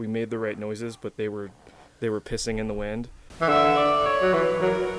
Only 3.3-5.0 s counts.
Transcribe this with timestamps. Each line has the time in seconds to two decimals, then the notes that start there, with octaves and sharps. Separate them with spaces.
3.41 E3
3.48 D3 E5
3.77 D5
4.06 C#5
4.22 F#3
4.33 E3 B4
4.61 F#3 A#4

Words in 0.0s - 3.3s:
We made the right noises, but they were they were pissing in the wind.